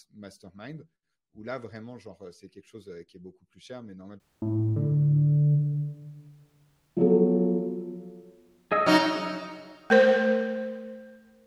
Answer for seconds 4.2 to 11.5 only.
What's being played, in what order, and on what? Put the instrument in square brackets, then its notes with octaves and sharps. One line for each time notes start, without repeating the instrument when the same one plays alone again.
[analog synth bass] A2
D3
[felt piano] F3 F#3 B3 A4
[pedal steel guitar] G#4 D#5 E6
[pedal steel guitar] C#3 E5 F6 [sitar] F#3 D#4
[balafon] A3 A#4 C5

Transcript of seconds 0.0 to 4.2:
mastermind, où là, vraiment, genre, c'est quelque chose euh, qui est beaucoup plus cher, mais normal,